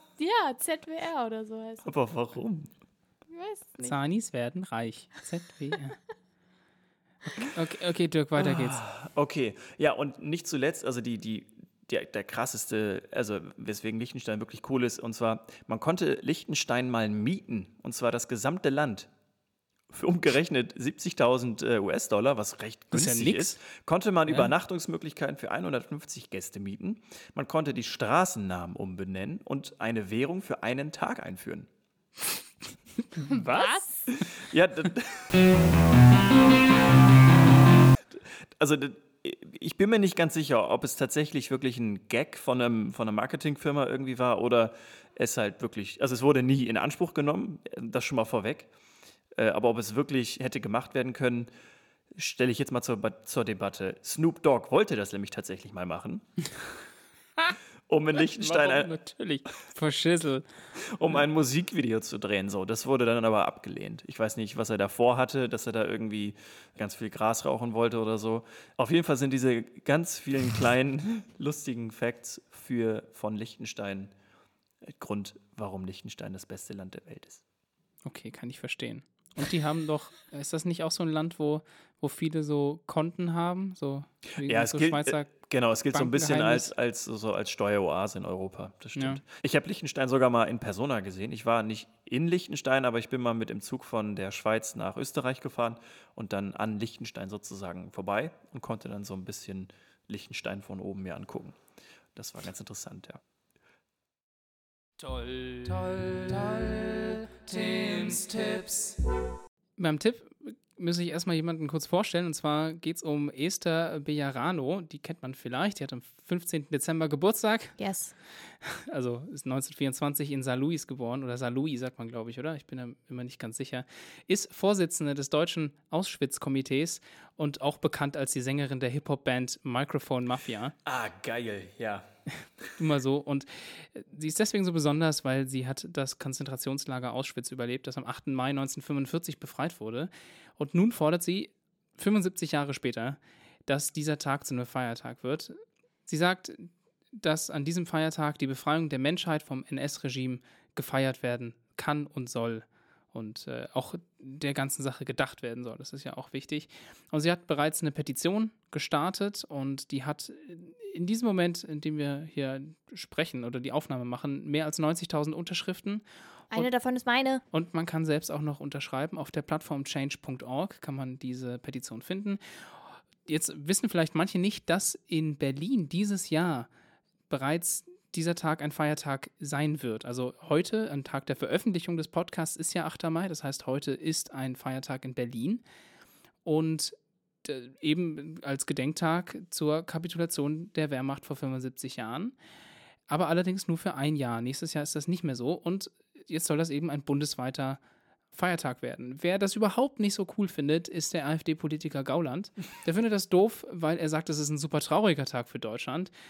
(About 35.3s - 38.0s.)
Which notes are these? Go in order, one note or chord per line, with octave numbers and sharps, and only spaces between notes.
F#3
E2
E2
B2
G3
C4
C4
G3
C3
C3
E3
C3
F3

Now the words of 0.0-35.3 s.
Ja, ZWR oder so heißt es. Aber warum? Ich weiß nicht. Zanis werden reich. ZWR. Okay, okay, Dirk, weiter geht's. Okay, ja, und nicht zuletzt, also die, die, der, der krasseste, also weswegen Liechtenstein wirklich cool ist, und zwar, man konnte Liechtenstein mal mieten, und zwar das gesamte Land. Für umgerechnet 70.000 äh, US-Dollar, was recht Das ist ja günstig ist, konnte man Übernachtungsmöglichkeiten für 150 Gäste mieten. Man konnte die Straßennamen umbenennen und eine Währung für einen Tag einführen. Was? Ja,